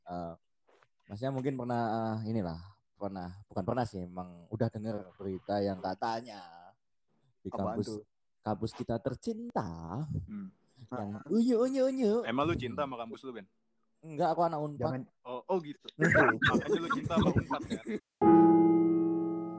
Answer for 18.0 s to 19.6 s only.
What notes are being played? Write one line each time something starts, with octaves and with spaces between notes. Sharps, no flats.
A2 F3 G#3 G#4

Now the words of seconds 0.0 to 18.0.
Eh, Masnya mungkin pernah eh, inilah, pernah bukan pernah sih, emang udah dengar berita yang katanya di Apaan kampus tuh? kampus kita tercinta Hmm. yang unyu unyu unyu. Emang lu cinta sama kampus lu, Ben? Enggak, aku anak Unpad. Jangan Oh, oh gitu. Makanya lu cinta sama Unpad kan?